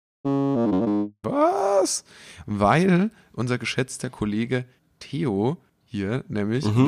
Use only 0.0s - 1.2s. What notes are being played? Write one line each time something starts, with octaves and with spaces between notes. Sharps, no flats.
C#3
A#2
G#2
F#2
A#2
G#2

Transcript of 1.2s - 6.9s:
Was? Weil unser geschätzter Kollege Theo hier nämlich Mhm.